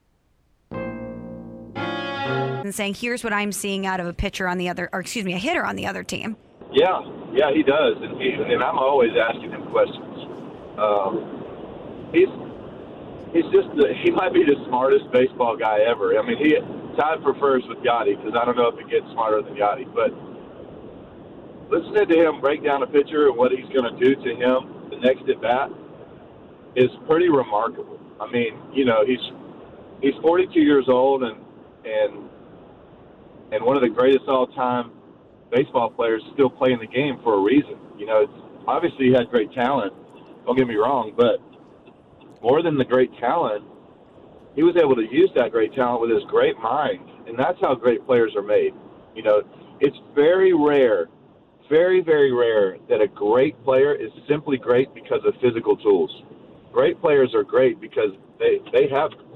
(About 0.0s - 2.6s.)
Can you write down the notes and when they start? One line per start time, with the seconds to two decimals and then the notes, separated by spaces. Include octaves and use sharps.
0.71 A#1 A2 C5
1.76 A2 F3 C#4 D4
2.25 C3 A#3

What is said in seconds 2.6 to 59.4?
and saying, "Here's what I'm seeing out of a pitcher on the other, or excuse me, a hitter on the other team"? Yeah, yeah, he does, and, he, and I'm always asking him questions. Um, he's he's just the, he might be the smartest baseball guy ever. I mean, he tied for first with Yadi because I don't know if it gets smarter than Yadi, but listening to him break down a pitcher and what he's going to do to him the next at bat is pretty remarkable. I mean, you know, he's he's 42 years old and and and one of the greatest all time baseball players still playing the game for a reason. You know, it's, obviously he had great talent. Don't get me wrong, but more than the great talent, he was able to use that great talent with his great mind, and that's how great players are made. You know, it's very rare, very very rare that a great player is simply great because of physical tools. Great players are great because they they have